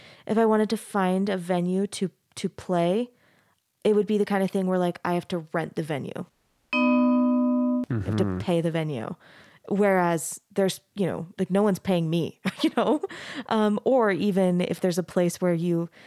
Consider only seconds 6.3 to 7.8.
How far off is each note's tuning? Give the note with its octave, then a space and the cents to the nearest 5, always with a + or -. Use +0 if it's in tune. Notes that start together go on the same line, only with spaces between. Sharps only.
B3 +20 D#4 +0 D5 +40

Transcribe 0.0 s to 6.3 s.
If I wanted to find a venue to to play, it would be the kind of thing where like I have to rent the venue.